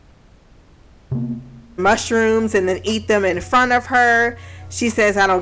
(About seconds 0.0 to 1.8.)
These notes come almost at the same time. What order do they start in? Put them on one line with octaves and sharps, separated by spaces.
C3 A#3 B3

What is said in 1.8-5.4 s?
mushrooms, and then eat them in front of her. She says, I don't